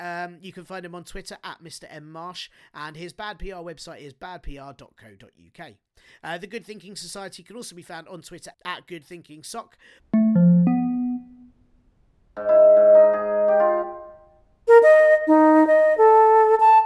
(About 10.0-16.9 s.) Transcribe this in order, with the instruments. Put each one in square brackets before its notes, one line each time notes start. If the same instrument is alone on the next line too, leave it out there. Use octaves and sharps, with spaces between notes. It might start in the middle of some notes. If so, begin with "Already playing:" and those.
[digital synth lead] A3
F3
B3
[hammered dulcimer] G#2
E4
G#2
D#4
G#4
G4
F4
[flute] A#4
D#5
D#4
D#5
A4
A5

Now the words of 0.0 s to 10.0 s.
Um, you can find him on Twitter at Mr. M. Marsh, and his Bad PR website is badpr.co.uk. Uh, the Good Thinking Society can also be found on Twitter at Good Thinking Sock